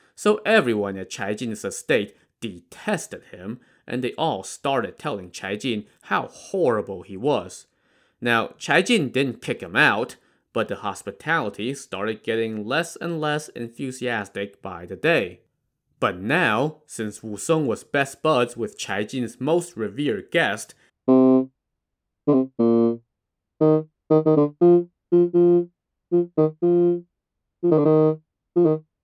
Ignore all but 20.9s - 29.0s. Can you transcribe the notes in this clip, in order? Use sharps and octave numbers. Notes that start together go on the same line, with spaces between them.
C3
D3
C3
A#2
D#3
D#3
D#3
D3
F3
F3
F3
F3
D#3
F3
F3
D#3
D3
D#3
F3
D#3